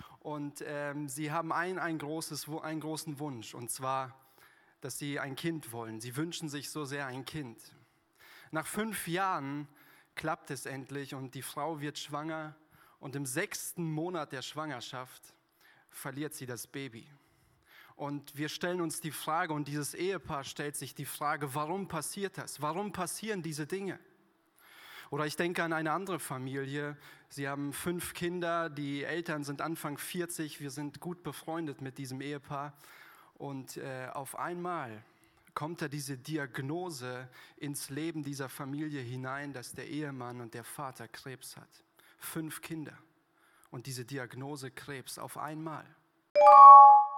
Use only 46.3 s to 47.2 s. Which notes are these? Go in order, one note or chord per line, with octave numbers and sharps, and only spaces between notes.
D5
G#5
D6
C#6
G#5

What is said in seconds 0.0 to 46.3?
und ähm, sie haben ein, ein großes, einen großen Wunsch und zwar, dass sie ein Kind wollen. Sie wünschen sich so sehr ein Kind. Nach fünf Jahren klappt es endlich und die Frau wird schwanger und im sechsten Monat der Schwangerschaft verliert sie das Baby. Und wir stellen uns die Frage, und dieses Ehepaar stellt sich die Frage, warum passiert das? Warum passieren diese Dinge? Oder ich denke an eine andere Familie. Sie haben fünf Kinder, die Eltern sind Anfang 40, wir sind gut befreundet mit diesem Ehepaar. Und äh, auf einmal kommt da diese Diagnose ins Leben dieser Familie hinein, dass der Ehemann und der Vater Krebs hat. Fünf Kinder. Und diese Diagnose Krebs auf einmal.